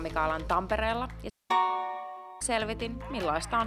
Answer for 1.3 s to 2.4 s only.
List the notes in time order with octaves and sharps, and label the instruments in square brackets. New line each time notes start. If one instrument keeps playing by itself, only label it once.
[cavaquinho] F#4 D5 A#5 C#6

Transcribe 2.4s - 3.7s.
selvitin, millaista on